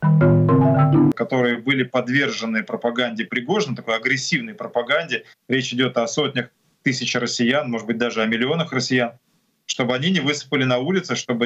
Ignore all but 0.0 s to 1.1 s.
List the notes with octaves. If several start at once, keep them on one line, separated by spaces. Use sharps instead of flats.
D#3 G3 B5
A2 D#3 B3 F4 C#5 F6
C#3 C4 A#4 C6
E5 G#5
D3 G5 E6
B3 D4 E4